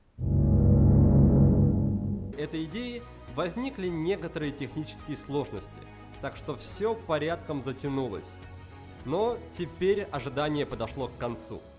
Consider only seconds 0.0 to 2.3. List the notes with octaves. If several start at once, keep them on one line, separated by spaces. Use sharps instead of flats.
F#1 C#2 G2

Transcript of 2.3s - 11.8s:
этой идеи возникли некоторые технические сложности, так что все порядком затянулось. Но теперь ожидание подошло к концу.